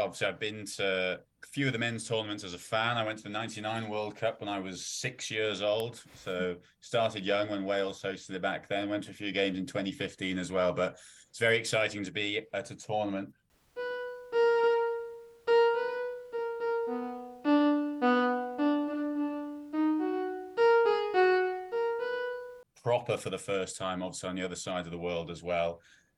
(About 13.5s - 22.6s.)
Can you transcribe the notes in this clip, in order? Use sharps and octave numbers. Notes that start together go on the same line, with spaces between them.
B4
A#4
A#4
B4
A#4
A#4
B3
D4
B3
D4
D4
D4
D#4
F#4
A#4
G#4
F#4
A#4
B4